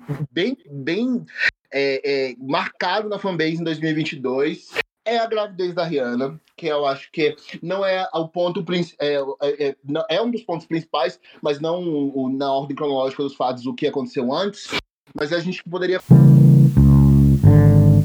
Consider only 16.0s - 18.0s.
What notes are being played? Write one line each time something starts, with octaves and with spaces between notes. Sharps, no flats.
C#3 E3 G3 A#3
C#2
G#1 D3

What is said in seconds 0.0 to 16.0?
bem, bem é, é, marcado na fanbase em 2022 é a gravidez da Rihanna, que eu acho que não é o ponto é, é, é, é um dos pontos principais, mas não o- na ordem cronológica dos fatos o que aconteceu antes. Mas a gente poderia